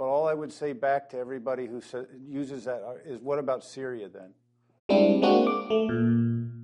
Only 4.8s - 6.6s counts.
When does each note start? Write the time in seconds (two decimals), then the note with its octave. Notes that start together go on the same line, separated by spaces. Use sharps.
4.89 G3 G#3 C4 D4 E4 G4
5.22 G#3 A#3 C4 D4 F#4
5.47 D6
5.70 A3
5.89 A#2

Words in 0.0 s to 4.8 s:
But all I would say back to everybody who uses that is, what about Syria then?